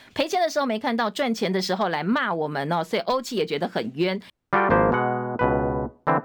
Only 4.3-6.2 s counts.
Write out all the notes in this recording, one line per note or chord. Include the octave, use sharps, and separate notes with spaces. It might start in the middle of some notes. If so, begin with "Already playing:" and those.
G3 F4 F#4 A4 D5 G5
G#1 F3 A#3 B4 C5
B2 G#3 F#5
C#2 B2 B4
D3 E3 C4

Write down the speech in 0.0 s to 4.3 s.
赔钱的时候没看到，赚钱的时候来骂我们哦，所以欧企也觉得很冤。